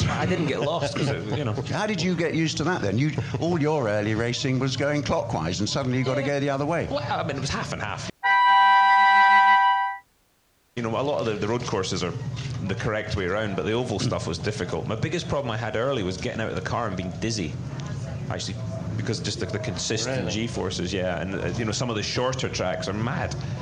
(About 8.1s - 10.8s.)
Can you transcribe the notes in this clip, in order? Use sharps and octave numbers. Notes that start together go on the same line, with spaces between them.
G5 B5